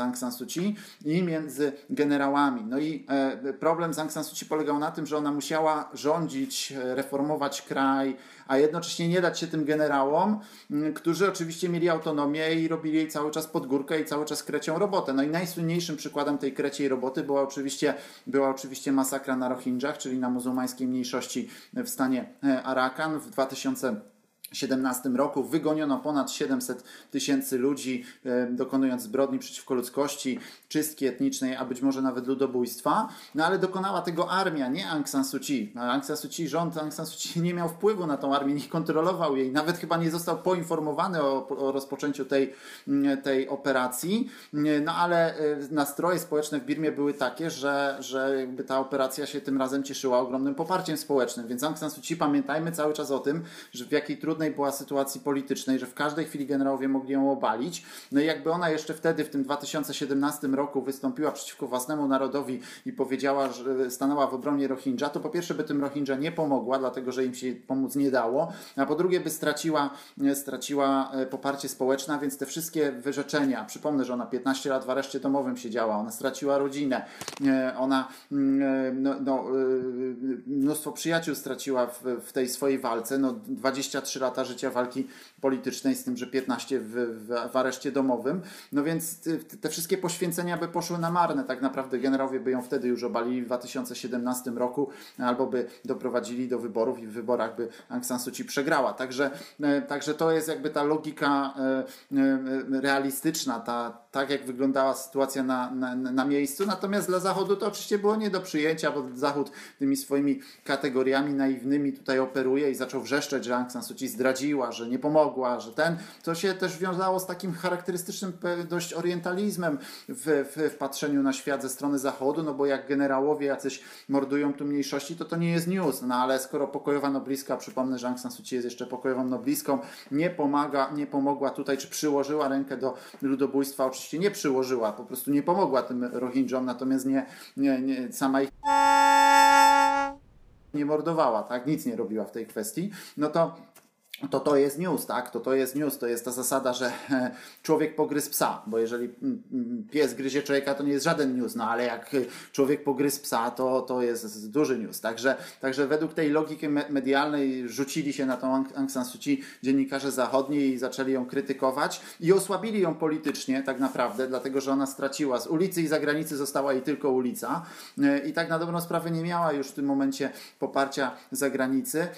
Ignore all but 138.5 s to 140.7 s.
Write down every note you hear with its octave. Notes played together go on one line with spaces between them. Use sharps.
C#4 A5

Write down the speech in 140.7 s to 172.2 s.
nie mordowała, tak, nic nie robiła w tej kwestii, no to to to jest news, tak? To to jest news, to jest ta zasada, że człowiek pogryzł psa, bo jeżeli mm, mm, pies gryzie człowieka, to nie jest żaden news, no ale jak człowiek pogryzł psa, to, to jest duży news. Także, także według tej logiki medialnej rzucili się na tą Aung San Suu Kyi dziennikarze zachodni i zaczęli ją krytykować i osłabili ją politycznie tak naprawdę, dlatego że ona straciła z ulicy i zagranicy została jej tylko ulica. E, i tak na dobrą sprawę nie miała już w tym momencie poparcia zagranicy,